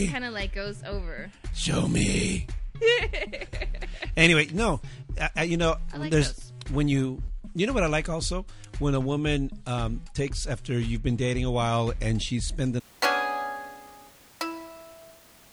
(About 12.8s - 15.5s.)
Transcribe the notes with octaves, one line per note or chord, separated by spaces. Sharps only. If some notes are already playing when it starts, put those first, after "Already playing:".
B3 C#4 D4 G#4
E4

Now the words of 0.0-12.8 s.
just kind of like goes over. Show me. anyway, no, I, I, you know, I like there's those. when you, you know what I like also when a woman um, takes after you've been dating a while and she spend the